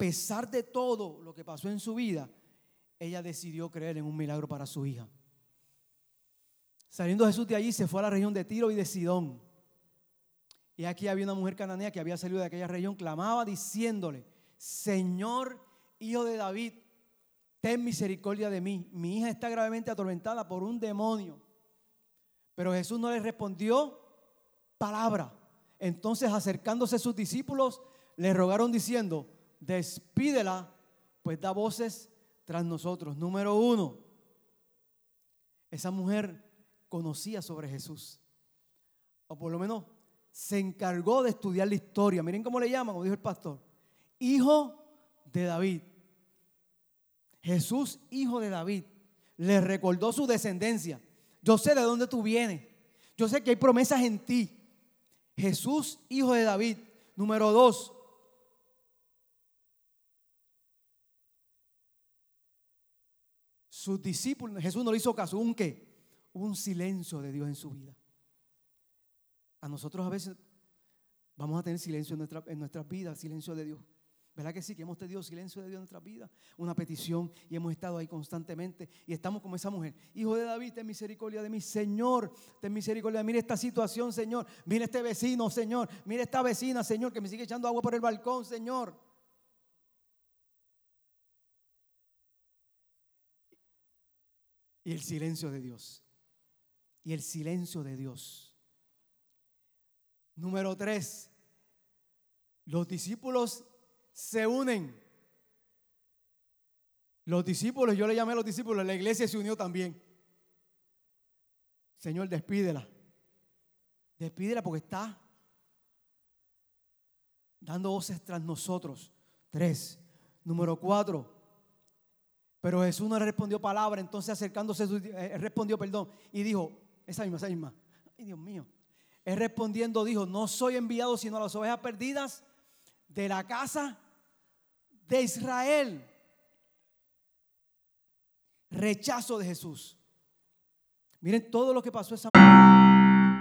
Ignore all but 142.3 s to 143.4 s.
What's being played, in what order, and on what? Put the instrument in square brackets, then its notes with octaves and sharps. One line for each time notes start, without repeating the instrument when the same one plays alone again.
[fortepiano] C2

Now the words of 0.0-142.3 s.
pesar de todo lo que pasó en su vida, ella decidió creer en un milagro para su hija. Saliendo Jesús de allí, se fue a la región de Tiro y de Sidón. Y aquí había una mujer cananea que había salido de aquella región, clamaba diciéndole, Señor, hijo de David, ten misericordia de mí. Mi hija está gravemente atormentada por un demonio. Pero Jesús no le respondió palabra. Entonces acercándose a sus discípulos, le rogaron diciendo, despídela, pues da voces tras nosotros. Número uno, esa mujer conocía sobre Jesús. o por lo menos se encargó de estudiar la historia. Miren cómo le llaman, como dijo el pastor. Hijo de David. Jesús, hijo de David, le recordó su descendencia. Yo sé de dónde tú vienes. Yo sé que hay promesas en ti. Jesús, hijo de David. Número dos. Sus discípulos, Jesús no le hizo caso. ¿Un qué? Un silencio de Dios en su vida. A nosotros a veces vamos a tener silencio en, nuestra, en nuestras vidas, silencio de Dios. ¿Verdad que sí? Que hemos tenido silencio de Dios en nuestra vida, una petición y hemos estado ahí constantemente y estamos como esa mujer. Hijo de David, ten misericordia de mí, Señor, ten misericordia. Mira esta situación, Señor. Mira este vecino, Señor. Mira esta vecina, Señor, que me sigue echando agua por el balcón, Señor. Y el silencio de Dios. Y el silencio de Dios. Número tres, los discípulos se unen. Los discípulos, yo le llamé a los discípulos, la iglesia se unió también. Señor, despídela. Despídela porque está dando voces tras nosotros. Tres. Número cuatro. Pero Jesús no respondió palabra, entonces acercándose, eh, respondió, perdón, y dijo, esa misma, esa misma. Ay, Dios mío. Él respondiendo dijo, no soy enviado sino a las ovejas perdidas de la casa de Israel. Rechazo de Jesús. Miren todo lo que pasó a esa